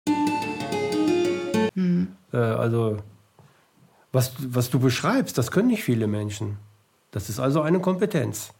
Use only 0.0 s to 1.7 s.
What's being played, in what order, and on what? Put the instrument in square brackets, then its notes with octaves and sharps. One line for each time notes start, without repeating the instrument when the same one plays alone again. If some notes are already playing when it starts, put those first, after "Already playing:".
[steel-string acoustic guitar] D4
A5
D2
C#3
G#4
D#4
F4
C#4
A3